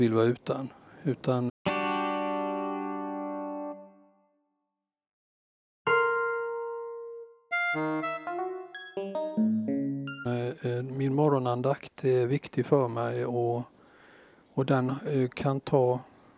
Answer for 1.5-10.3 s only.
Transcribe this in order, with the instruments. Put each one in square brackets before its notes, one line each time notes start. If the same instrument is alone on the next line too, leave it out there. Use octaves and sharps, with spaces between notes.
[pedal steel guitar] G3 D4 F#4 G4
[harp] A#4 C6 F6
[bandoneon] F5
D#3
E5
[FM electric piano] F4
F#4
G#6
G3
D#4
A2
C#3
F6